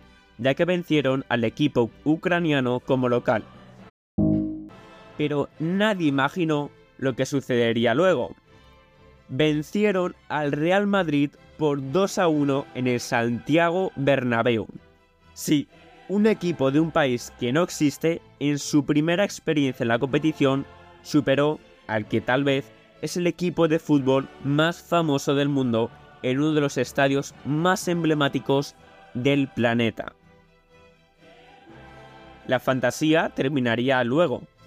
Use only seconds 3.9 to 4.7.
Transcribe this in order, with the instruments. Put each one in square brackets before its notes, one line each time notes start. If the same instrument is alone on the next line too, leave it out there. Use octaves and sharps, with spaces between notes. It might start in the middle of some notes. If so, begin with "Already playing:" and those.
[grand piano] G#1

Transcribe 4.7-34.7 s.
Pero nadie imaginó lo que sucedería luego. Vencieron al Real Madrid por 2 a 1 en el Santiago Bernabéu. Sí, un equipo de un país que no existe, en su primera experiencia en la competición, superó al que tal vez es el equipo de fútbol más famoso del mundo en uno de los estadios más emblemáticos del planeta. La fantasía terminaría luego,